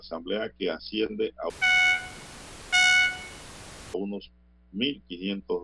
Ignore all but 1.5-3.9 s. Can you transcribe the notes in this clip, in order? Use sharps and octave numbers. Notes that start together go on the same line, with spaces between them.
F#5
F#5